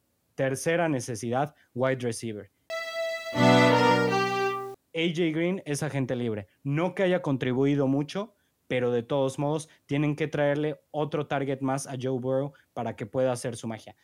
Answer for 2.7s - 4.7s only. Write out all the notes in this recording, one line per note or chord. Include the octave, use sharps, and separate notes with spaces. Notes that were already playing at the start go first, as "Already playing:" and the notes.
Already playing: E5
B2 F#3 B3 D4 E5
A#4
G4